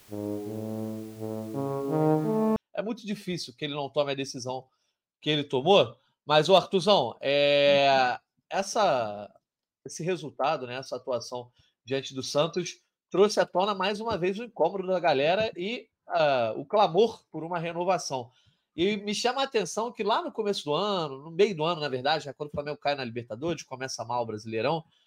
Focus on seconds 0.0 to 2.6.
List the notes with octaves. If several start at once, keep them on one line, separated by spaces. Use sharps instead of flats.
G#2
A2
A2
C#3
D#3
A3